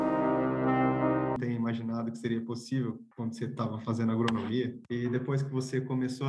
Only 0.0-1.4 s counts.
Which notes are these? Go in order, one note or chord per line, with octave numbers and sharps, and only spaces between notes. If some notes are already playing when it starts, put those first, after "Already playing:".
Already playing: C2 C3 D#3 D#4
C4
D#4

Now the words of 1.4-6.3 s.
tenha imaginado que seria possível quando você estava fazendo agronomia e depois que você começou